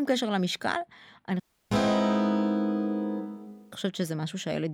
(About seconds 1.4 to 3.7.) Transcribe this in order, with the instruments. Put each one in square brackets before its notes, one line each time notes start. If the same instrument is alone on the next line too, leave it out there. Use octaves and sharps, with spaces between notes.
[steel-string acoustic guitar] G#3 B3 C4 D#4 E4 A#4